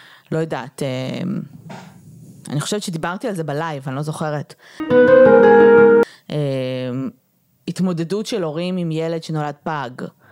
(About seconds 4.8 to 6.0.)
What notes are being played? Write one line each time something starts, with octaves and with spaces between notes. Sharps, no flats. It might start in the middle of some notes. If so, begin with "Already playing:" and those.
Already playing: D#4
B3 B4
B3 C5
G#3 A#4
G#4
D#4
G#3